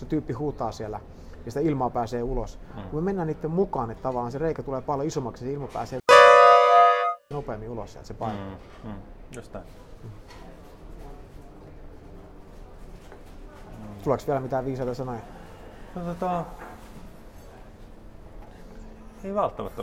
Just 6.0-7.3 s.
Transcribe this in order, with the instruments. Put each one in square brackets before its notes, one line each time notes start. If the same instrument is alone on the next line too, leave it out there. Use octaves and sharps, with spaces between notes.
[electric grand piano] B4 C#5 D5 [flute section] F5 D#6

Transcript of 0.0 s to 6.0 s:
se tyyppi huutaa siellä, ja sitä ilmaa pääsee ulos. Mm. Kun me mennään niiden mukaan, että tavallaan se reikä tulee paljon isommaksi, se ilma pääsee